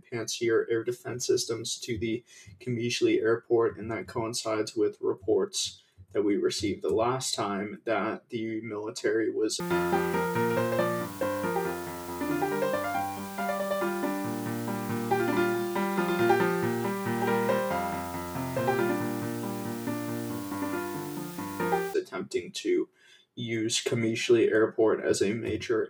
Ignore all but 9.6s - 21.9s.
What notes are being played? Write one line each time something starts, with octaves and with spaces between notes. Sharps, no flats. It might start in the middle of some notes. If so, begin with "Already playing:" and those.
Already playing: F3
F2 F4
F3 G4
F3 A#4
A#2 A#4
A#4
A#2 C5
C5
F3 D5
G2
G2 C5
F3 A#4
G4
F2 F4
F2
F2
D4
D3 F4
G4
G3 A#4
C5
G2 D5
F5
G2 G5
G3
G3 F5
D5
G3 D5
D5
G3 F4
G3 D4
A#2
A#2
G3
A#2
A#2 G4
F4
D4
G3 F4
G3
G3
F3 F4
F4
A#2 F4
G4
F3
A#2
G3
A#2
G4
G3 A#4
G3 C5
F2 F5
F2
F2
C3
A#2 C5
G4
G3 F4
D4
A#2
A#2
G3
A#2
A#2 D4
A#2
G2
G2
D4
G2 F4
D3
F3
G2
F3 A#4
G4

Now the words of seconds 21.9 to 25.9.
attempting to use Qamishli Airport as a major